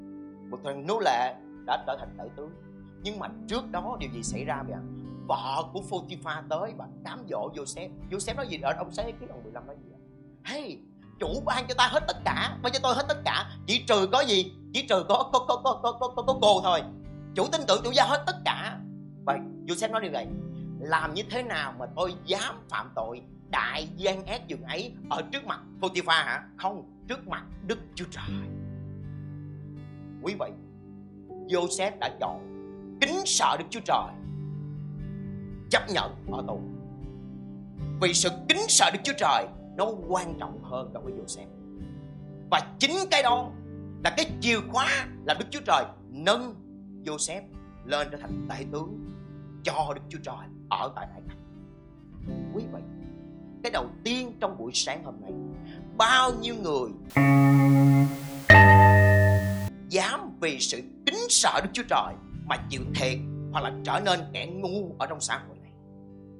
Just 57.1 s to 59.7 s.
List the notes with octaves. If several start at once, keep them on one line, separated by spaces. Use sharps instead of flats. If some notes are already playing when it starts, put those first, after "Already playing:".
C#3
G2 D#5 A5